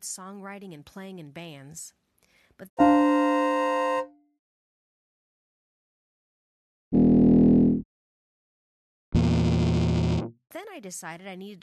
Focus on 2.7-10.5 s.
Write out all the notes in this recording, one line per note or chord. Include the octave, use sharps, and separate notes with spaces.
D4 C5 F5 A#5
E1
E2 A#2